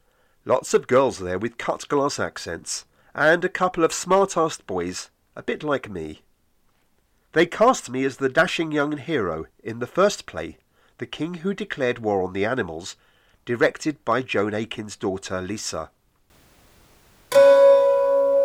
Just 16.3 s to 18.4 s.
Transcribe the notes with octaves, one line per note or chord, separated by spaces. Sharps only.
C#4 B4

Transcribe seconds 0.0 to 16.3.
Lots of girls there with cut glass accents, and a couple of smart-assed boys, a bit like me. They cast me as the dashing young hero in the first play, the King Who Declared War on the Animals, directed by Joan Aiken's daughter Lisa.